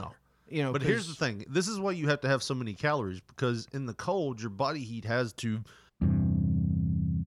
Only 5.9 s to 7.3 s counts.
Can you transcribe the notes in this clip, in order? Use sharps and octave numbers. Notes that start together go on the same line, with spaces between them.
E2 G2 C3